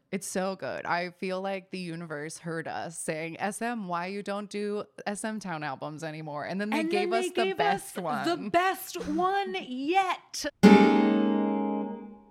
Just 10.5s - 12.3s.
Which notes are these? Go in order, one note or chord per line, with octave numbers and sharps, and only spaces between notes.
G#3 A#3 C#4 D#4 G4 A4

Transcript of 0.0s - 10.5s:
It's so good. I feel like the universe heard us saying, "SM, why you don't do SM Town albums anymore?" And then they and gave then us they the gave best us one. The best one yet.